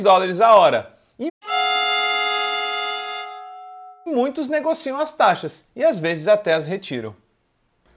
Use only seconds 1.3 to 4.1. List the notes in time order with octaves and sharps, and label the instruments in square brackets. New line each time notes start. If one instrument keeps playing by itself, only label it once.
[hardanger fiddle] G#4 F5 [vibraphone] F#5 E6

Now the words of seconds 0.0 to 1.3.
dólares a hora. E